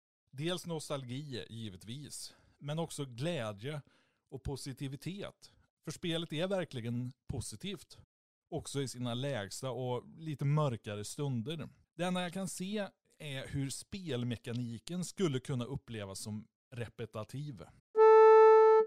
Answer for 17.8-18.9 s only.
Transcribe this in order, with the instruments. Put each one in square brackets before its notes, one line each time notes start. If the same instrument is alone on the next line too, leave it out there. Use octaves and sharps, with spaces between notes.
[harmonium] A4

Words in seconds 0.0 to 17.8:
dels nostalgi givetvis, men också glädje och positivitet. För spelet är verkligen positivt. Också i sina lägsta och lite mörkare stunder. Det enda jag kan se är hur spelmekaniken skulle kunna upplevas som repetitiv.